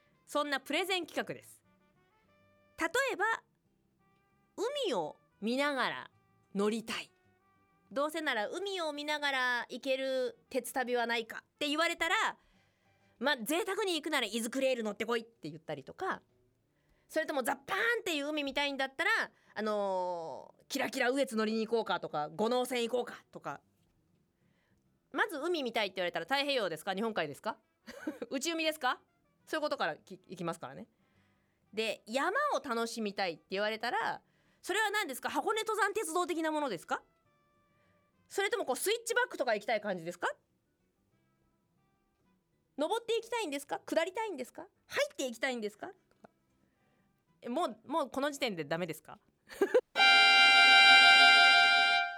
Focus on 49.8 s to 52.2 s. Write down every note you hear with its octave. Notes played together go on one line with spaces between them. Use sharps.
F5 G5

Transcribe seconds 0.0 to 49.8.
そんなプレゼン企画です。例えば海を見ながら乗りたい。どうせなら海を見ながら行ける鉄旅はないか。って言われたらまあ贅沢に行くならイズクレール乗ってこいって言ったりとか。それともザッパーンっていう海見たいんだったらあのーキラキラ羽越乗りに行こうかとか五能線行こうかとか。まず海見たいって言われたら太平洋ですか？日本海ですか？内海ですか？そういうことからきいきますからね。で山を楽しみたいって言われたらそれは何ですか？箱根登山鉄道的なものですか？それともこうスイッチバックとか行きたい感じですか？登っていきたいんですか？下りたいんですか？入っていきたいんですか？もうもうこの時点でダメですか？